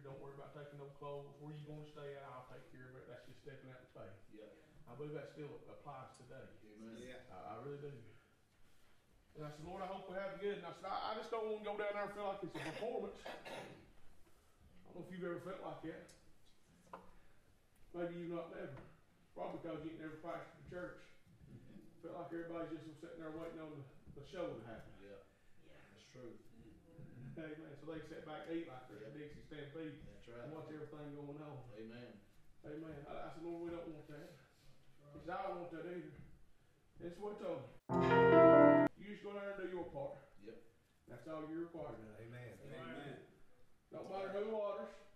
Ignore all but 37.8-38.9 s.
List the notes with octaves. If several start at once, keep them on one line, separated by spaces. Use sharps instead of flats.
C3 F3
A#4
E4
D4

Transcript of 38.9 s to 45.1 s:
You just go down there and do your part. Yep. That's all you're required of. Amen. Amen. Don't matter who waters,